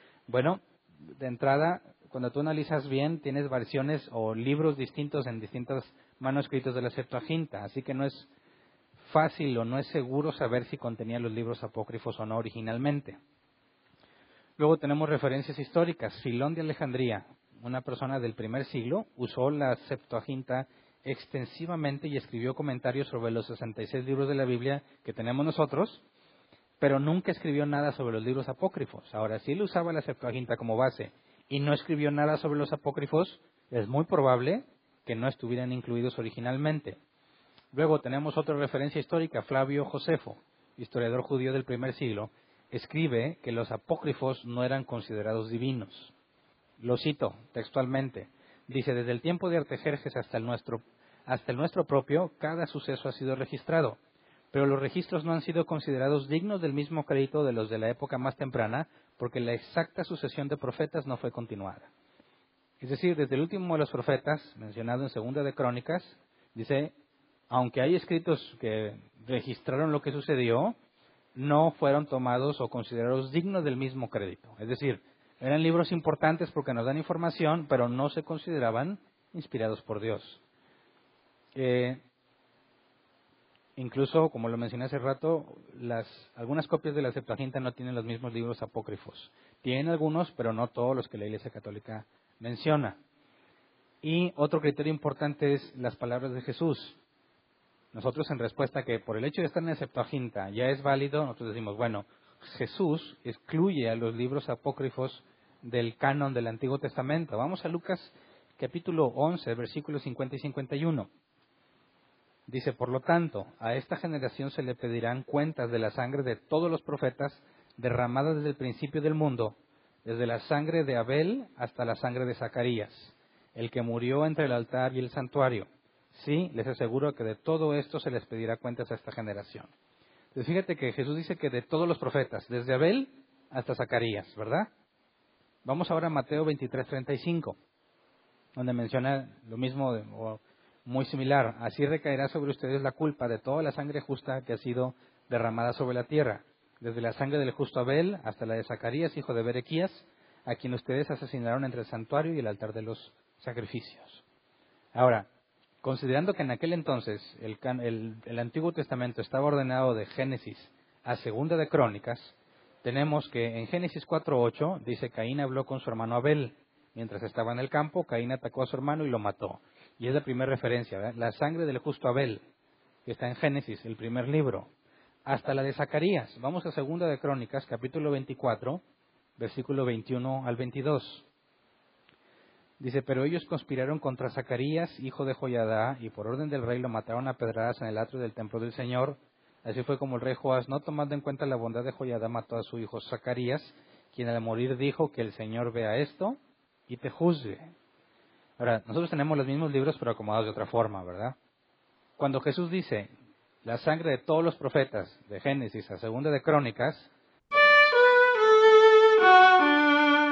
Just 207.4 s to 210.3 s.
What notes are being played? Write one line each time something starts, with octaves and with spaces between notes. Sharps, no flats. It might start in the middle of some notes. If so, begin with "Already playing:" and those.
D5
B4
A4
F#4
D4